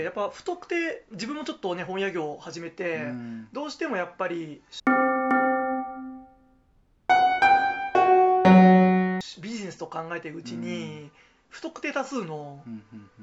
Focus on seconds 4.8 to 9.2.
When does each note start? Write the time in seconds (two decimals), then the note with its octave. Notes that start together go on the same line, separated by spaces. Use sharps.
4.87 C4
5.31 C4
7.09 F#5
7.42 G5
7.95 F#4
8.45 F#3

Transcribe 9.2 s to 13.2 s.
ビジネスと考えていくうちに、不特定多数の、